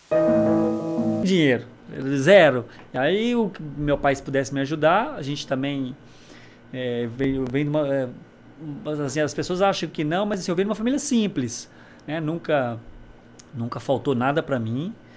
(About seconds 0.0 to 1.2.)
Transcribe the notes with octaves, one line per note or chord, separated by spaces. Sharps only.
E3 D#5
A2
E3
E3
E3
A2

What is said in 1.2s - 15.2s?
dinheiro, zero. Aí o que meu pai se pudesse me ajudar, a gente também é, veio, vem de uma, é, assim, as pessoas acham que não, mas assim, eu venho de uma família simples, né? Nunca nunca faltou nada para mim,